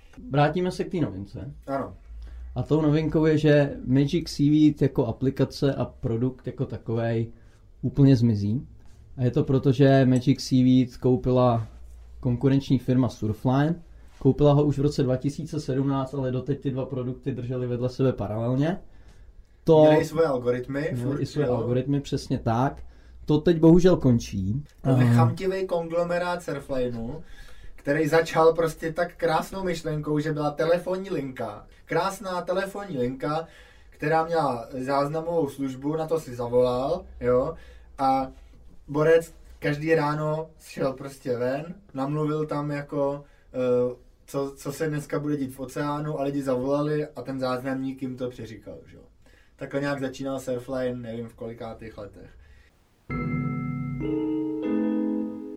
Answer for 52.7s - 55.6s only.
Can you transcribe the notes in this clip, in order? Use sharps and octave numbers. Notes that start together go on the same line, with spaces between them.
G#1 C#3 E3 B3 E6 C7
D#4 G#4 A4
A3 C4 D#4 G#4 B4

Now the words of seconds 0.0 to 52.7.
Vrátíme se k té novince. Ano. A tou novinkou je, že Magic Seaweed jako aplikace a produkt jako takovej úplně zmizí. A je to proto, že Magic Seaweed koupila konkurenční firma Surfline. Koupila ho už v roce 2017, ale doteď ty dva produkty držely vedle sebe paralelně. To Měli i svoje algoritmy. furt, i své jo. algoritmy, přesně tak. To teď bohužel končí. A- chamtivý konglomerát Surflineu, který začal prostě tak krásnou myšlenkou, že byla telefonní linka. Krásná telefonní linka, která měla záznamovou službu, na to si zavolal, jo, a Borec každý ráno šel prostě ven, namluvil tam jako, eh, co, co se dneska bude dít v oceánu a lidi zavolali a ten záznamník jim to přeříkal, že jo. Takhle nějak začínal Surfline, nevím v kolikátých letech.